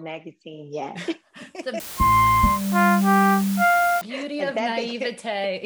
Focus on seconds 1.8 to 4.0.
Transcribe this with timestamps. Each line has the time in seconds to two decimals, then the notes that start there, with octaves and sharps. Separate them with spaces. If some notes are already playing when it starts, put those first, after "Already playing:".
2.00 A1 C6
2.43 G3
2.74 F4
3.04 G4
3.59 F5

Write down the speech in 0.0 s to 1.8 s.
magazine yet. the